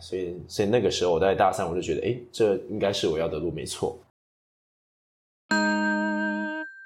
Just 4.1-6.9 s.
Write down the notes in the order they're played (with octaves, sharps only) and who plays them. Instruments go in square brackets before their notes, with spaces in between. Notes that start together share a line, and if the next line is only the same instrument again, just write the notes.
[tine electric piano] G#3 [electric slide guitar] D#4 [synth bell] G6